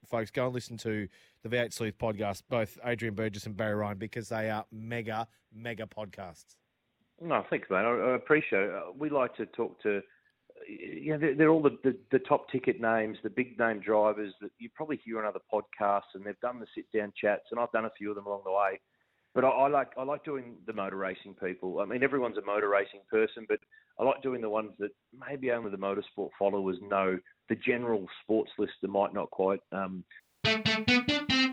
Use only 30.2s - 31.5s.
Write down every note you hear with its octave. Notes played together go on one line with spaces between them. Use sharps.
A3
A3
B3
D4
C4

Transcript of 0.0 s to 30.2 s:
folks, go and listen to the V8 Sleuth podcast, both Adrian Burgess and Barry Ryan, because they are mega, mega podcasts. No, thanks, mate. I, I appreciate it. We like to talk to, you know, they're, they're all the, the, the top ticket names, the big name drivers that you probably hear on other podcasts, and they've done the sit down chats, and I've done a few of them along the way. But I, I like I like doing the motor racing people. I mean, everyone's a motor racing person, but I like doing the ones that maybe only the motorsport followers know. The general sports lister might not quite um,